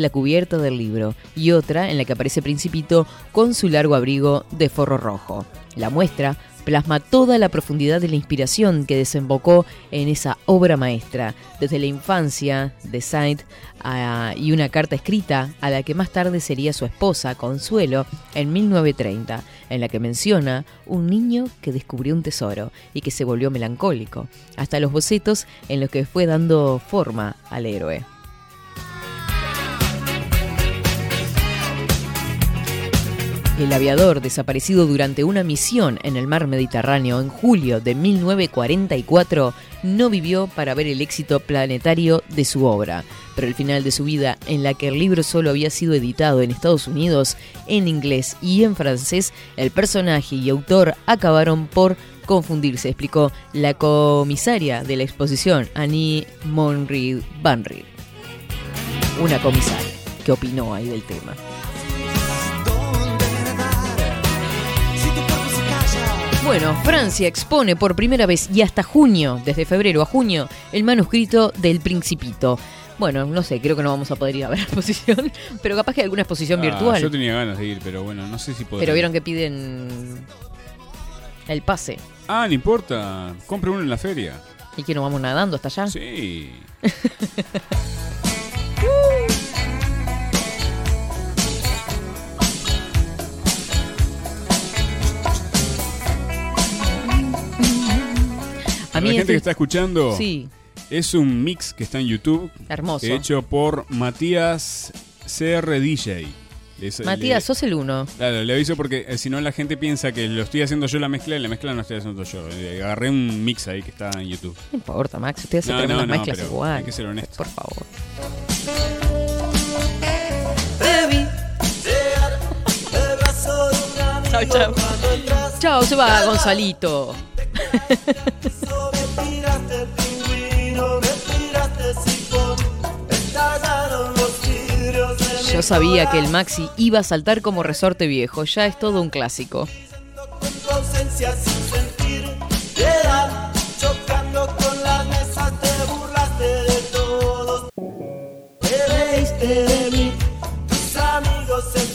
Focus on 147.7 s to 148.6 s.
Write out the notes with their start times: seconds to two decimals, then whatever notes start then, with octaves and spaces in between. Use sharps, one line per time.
147.77 F#3
147.89 A2
148.00 C#3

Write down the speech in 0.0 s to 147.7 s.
la cubierta del libro, y otra en la que aparece Principito con su largo abrigo de forro rojo. La muestra plasma toda la profundidad de la inspiración que desembocó en esa obra maestra, desde la infancia de Saint y una carta escrita a la que más tarde sería su esposa, Consuelo, en 1930, en la que menciona un niño que descubrió un tesoro y que se volvió melancólico, hasta los bocetos en los que fue dando forma al héroe. El aviador, desaparecido durante una misión en el mar Mediterráneo en julio de 1944, no vivió para ver el éxito planetario de su obra, pero el final de su vida, en la que el libro solo había sido editado en Estados Unidos, en inglés y en francés, el personaje y autor acabaron por confundirse, explicó la comisaria de la exposición, Annie Monry Banry. Una comisaria que opinó ahí del tema. Bueno, Francia expone por primera vez y hasta junio, desde febrero a junio, el manuscrito del Principito. Bueno, no sé, creo que no vamos a poder ir a ver la exposición, pero capaz que hay alguna exposición Ah, virtual. Yo tenía ganas de ir, pero bueno, no sé si podré. Pero vieron que piden el pase. Ah, no importa. Compre uno en la feria. ¿Y que nos vamos nadando hasta allá? Sí. A mí la gente este- que está escuchando Sí. es un mix que está en YouTube. Hermoso. Hecho por Matías CR DJ. Es- Matías, le- sos el uno. Claro, le aviso porque eh, si no la gente piensa que lo estoy haciendo yo la mezcla y la mezcla no estoy haciendo yo. Eh, agarré un mix ahí que está en YouTube. No importa, Max, usted hace No, tremendas no, no, mezclas pero igual. hay que ser honesto. Por favor. Chao, chao. Chao, se va Gonzalito. Yo sabía que el Maxi iba a saltar como resorte viejo, ya es todo un clásico. tu ausencia sin sentir piedad, chocando con las mesas, te burlaste de todos,